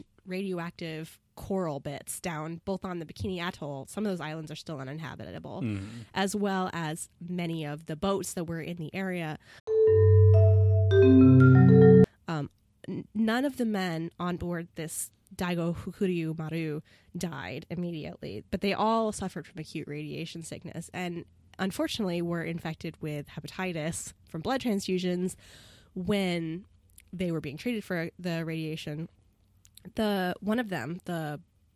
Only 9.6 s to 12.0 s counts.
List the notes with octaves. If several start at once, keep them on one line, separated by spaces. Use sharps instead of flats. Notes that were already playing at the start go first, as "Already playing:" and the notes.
A4
G2
E5
G4
C4
C3
F6
F#3
A4
F#3